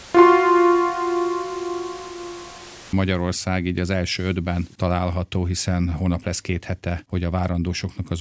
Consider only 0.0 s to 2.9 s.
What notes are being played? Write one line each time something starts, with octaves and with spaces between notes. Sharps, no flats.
F4 F#4 C6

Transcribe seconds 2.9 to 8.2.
Magyarország így az első ötben található, hiszen hónap lesz két hete, hogy a várandósoknak az